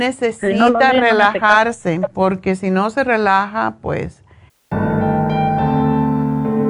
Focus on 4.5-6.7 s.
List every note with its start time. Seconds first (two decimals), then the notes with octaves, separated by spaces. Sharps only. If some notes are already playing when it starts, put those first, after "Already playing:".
4.71 G1 G2 D#3 A3 A5
5.01 G5
5.30 G5
5.58 D2 D3 A3 C4 A5
6.45 D3 A3 C4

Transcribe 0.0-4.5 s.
necesita si no no relajarse, porque si no se relaja, pues